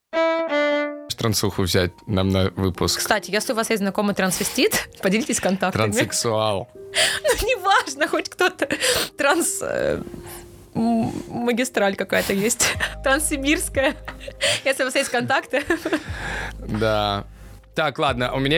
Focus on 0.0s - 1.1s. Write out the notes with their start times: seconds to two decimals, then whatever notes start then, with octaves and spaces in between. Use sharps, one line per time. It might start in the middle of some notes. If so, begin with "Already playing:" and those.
0.14 E4
0.51 D4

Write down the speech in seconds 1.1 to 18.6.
ж трансуху взять нам на выпуск? Кстати, если у вас есть знакомый трансвестит, поделитесь контактами. Транссексуал. Ну, неважно, хоть кто-то транс... э, магистраль какая-то есть. Транссибирская. Если у вас есть контакты, Да. Так, ладно, у меня